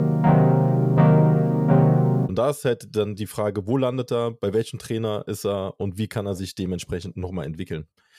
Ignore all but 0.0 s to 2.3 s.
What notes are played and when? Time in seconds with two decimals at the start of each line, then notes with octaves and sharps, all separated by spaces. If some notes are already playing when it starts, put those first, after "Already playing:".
Already playing: C3 D#3 F#3 A#3
0.24 C3 D#3 F#3 A#3
0.97 C3 D#3 F#3 A#3
1.69 C3 D#3 F#3 A#3